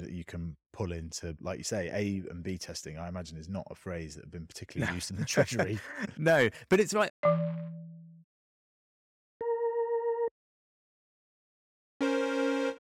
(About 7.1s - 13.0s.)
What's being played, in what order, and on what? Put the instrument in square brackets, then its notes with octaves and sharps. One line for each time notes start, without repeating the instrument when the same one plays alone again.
[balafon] E3 D5
[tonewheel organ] A#4
[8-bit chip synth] C#4 A#4 C5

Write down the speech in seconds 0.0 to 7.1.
that you can pull into, like you say, A and B testing. I imagine is not a phrase that have been particularly used in the Treasury. no, but it's right.